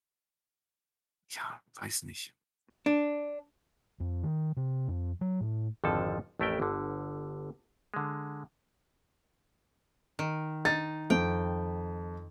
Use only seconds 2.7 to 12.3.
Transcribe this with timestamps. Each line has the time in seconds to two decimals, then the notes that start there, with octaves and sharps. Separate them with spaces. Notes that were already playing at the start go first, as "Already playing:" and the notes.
2.86 D4
4.00 F2
4.23 D#3
4.57 C3
4.88 F2
5.21 F#3
5.41 A2
5.84 G#1 F2 D3 F3 A4 A5
6.39 A1 F2 A3 E4 A#4 G5
6.60 G1 D3
7.94 D3 G#3
10.19 D#3
10.65 D#4 A6
11.10 F2 G5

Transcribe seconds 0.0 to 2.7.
Ja, weiß nicht.